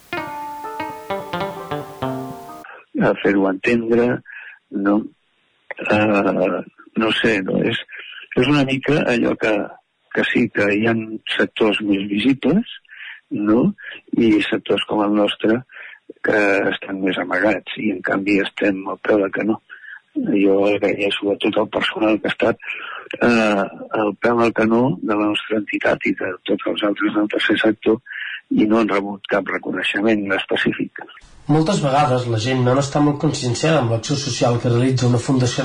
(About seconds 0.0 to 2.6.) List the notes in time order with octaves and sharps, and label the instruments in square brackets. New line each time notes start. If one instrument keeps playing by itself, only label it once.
[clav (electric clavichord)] F4
[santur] D4 [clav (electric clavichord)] D#4
[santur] A4 D#5
[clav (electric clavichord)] D#4
[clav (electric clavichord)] G3 [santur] D4
[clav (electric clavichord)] F3
G3
[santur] G4 C5
[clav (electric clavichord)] D3
[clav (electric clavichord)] C3 [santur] A#3
[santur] D#4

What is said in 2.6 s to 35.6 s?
a fer-ho entendre, no? Eh, no sé, no? És, és una mica allò que, que sí que hi ha sectors més visibles, no? i sectors com el nostre que estan més amagats i en canvi estem al peu de canó. Jo agraeixo a tot el personal que ha estat eh, al peu del canó de la nostra entitat i de tots els altres del tercer sector i no han rebut cap reconeixement específic. Moltes vegades la gent no està molt conscienciada amb l'acció social que realitza una fundació